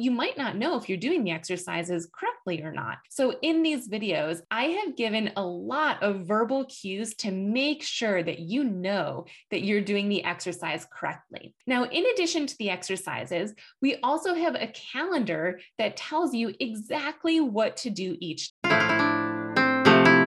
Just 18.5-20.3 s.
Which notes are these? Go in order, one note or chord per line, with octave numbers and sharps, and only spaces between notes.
F4
A2 F3 A3 E4
F4
E4
D4
C4
C3 F3 A3
E4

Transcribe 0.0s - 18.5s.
you might not know if you're doing the exercises correctly or not. So in these videos, I have given a lot of verbal cues to make sure that you know that you're doing the exercise correctly. Now, in addition to the exercises, we also have a calendar that tells you exactly what to do each